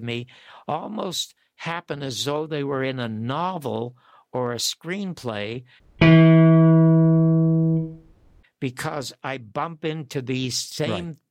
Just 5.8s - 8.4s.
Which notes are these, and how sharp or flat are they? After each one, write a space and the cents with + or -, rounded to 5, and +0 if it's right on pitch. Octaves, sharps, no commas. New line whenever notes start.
E3 -25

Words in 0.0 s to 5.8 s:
me almost happen as though they were in a novel or a screenplay